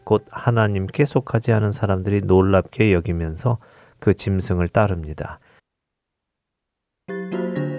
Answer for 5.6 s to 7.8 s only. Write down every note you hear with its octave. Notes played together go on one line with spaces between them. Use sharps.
F#3 G4 A6
F#3 A#3 F4 F#4 C5
D3 D4 C5 A#6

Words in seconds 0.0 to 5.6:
곧 하나님께 속하지 않은 사람들이 놀랍게 여기면서 그 짐승을 따릅니다.